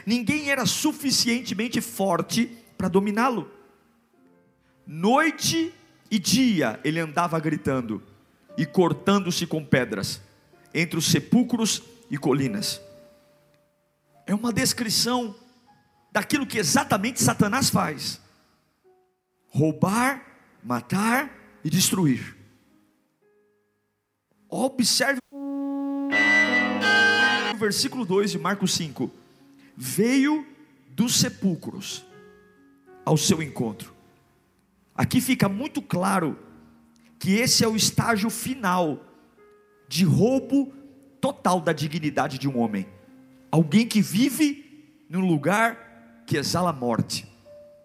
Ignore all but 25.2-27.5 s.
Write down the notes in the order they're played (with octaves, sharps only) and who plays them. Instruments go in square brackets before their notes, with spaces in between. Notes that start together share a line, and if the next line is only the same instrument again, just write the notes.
[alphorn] C#4
[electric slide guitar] G#2 D#4 [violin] D4 [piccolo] B6
[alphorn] B3
[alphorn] A#3 [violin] G#4 [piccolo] G6
[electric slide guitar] G#3 A#4 [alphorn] B3